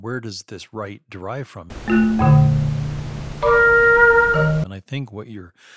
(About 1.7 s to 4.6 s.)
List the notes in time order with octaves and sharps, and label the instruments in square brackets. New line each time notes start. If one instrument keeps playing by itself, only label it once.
[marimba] A3 F4 F#6
F2 A#2 D3
[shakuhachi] A#4 [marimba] D5 B5 D6
[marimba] D#3 D#5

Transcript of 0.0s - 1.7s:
Where does this right derive from?